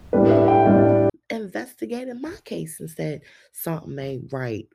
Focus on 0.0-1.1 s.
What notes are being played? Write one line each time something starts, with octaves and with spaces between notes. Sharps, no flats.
A2 G3 D4 B4
E5
G5
A2 G3 D4 D5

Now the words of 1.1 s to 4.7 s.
investigated my case and said something ain't right.